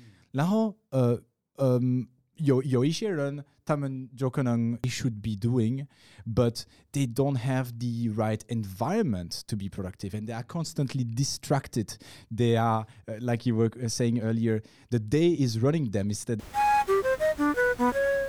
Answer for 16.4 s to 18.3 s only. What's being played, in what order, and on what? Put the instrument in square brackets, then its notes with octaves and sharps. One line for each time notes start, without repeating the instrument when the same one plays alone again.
[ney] G#5
G4
C5
D#5
D4
B4
B3
C#5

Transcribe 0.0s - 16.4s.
然后呃 嗯， 有有一些人，他们就可能 they should be doing, but they don't have the right environment to be productive, and they are constantly distracted. They are, uh, like you were uh, saying earlier, the day is running them instead